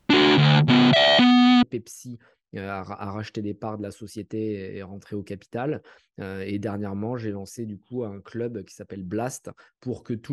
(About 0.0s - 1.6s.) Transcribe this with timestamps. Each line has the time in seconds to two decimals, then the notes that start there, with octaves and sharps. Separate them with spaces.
0.10 D4 F#4
0.38 D2
0.68 C#3 B3
0.93 D5 E5
1.19 B3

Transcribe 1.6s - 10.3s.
Pepsi à, racheter des parts de la société et rentrer au capital. Euh, et dernièrement, j'ai lancé du coup un club qui s'appelle Blast pour que tout